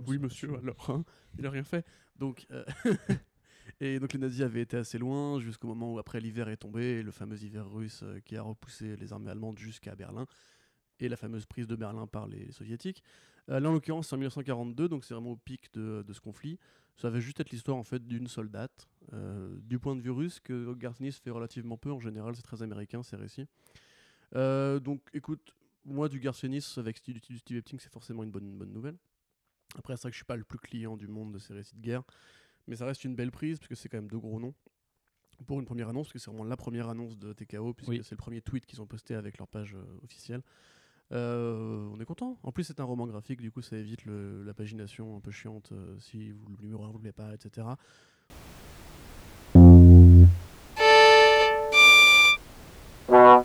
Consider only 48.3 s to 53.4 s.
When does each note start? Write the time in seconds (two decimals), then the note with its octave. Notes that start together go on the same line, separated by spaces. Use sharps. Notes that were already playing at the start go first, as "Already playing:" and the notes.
49.55 F2
50.79 A4 D5
51.74 D6
53.11 B2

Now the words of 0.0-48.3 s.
oui, monsieur, alors, hein, il a rien fait. Donc, euh, et donc les nazis avaient été assez loin jusqu'au moment où après l'hiver est tombé, le fameux hiver russe euh, qui a repoussé les armées allemandes jusqu'à Berlin et la fameuse prise de Berlin par les, soviétiques. Euh, là, en l'occurrence, c'est en 1942, donc c'est vraiment au pic de, ce conflit. Ça va juste être l'histoire en fait d'une soldate. Euh, du point de vue russe, que Gartnis fait relativement peu. En général, c'est très américain ces récits. Euh, donc, écoute, moi du Garcenis avec Steve, du Steve Epting, c'est forcément une bonne, bonne nouvelle. Après, c'est vrai que je suis pas le plus client du monde de ces récits de guerre, mais ça reste une belle prise parce que c'est quand même deux gros noms pour une première annonce, parce que c'est vraiment la première annonce de TKO, puisque Oui. c'est le premier tweet qu'ils ont posté avec leur page euh, officielle. Euh, on est content. En plus, c'est un roman graphique, du coup, ça évite le- la pagination un peu chiante euh, si vous, le numéro 1 vous plaît pas, etc.